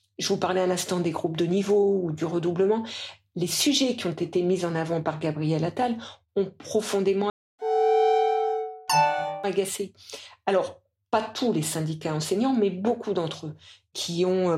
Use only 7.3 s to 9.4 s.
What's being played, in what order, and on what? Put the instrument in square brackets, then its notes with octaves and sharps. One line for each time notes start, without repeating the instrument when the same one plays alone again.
[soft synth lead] A4 [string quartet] F#5 [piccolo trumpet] G5
[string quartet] D#3 D5 [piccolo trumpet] F#5 [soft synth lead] G5 [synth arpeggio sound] A5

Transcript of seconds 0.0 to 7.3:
je vous parlais à l'instant des groupes de niveau ou du redoublement. Les sujets qui ont été mis en avant par Gabriel Attal ont profondément